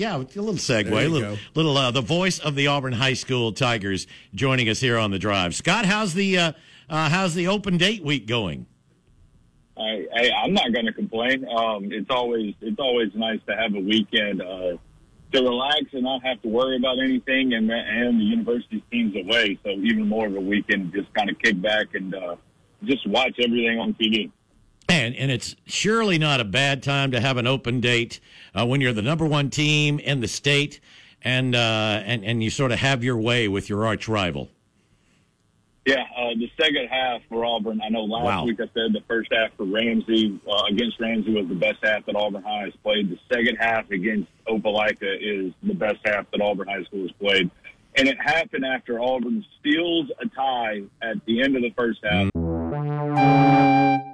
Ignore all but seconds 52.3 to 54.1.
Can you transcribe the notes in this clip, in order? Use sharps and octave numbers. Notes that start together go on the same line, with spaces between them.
E2
D3
C#3 G5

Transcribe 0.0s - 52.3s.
Yeah, a little segue, little, go. little uh, the voice of the Auburn High School Tigers, joining us here on the drive. Scott, how's the uh, uh, how's the open date week going? I, I I'm not going to complain. Um, it's always it's always nice to have a weekend uh, to relax and not have to worry about anything, and and the university's teams away, so even more of a weekend. Just kind of kick back and uh, just watch everything on TV. And and it's surely not a bad time to have an open date uh, when you're the number one team in the state, and uh, and and you sort of have your way with your arch rival. Yeah, uh, the second half for Auburn. I know last Wow. week I said the first half for Ramsey uh, against Ramsey was the best half that Auburn High has played. The second half against Opelika is the best half that Auburn High School has played. And it happened after Auburn steals a tie at the end of the first half.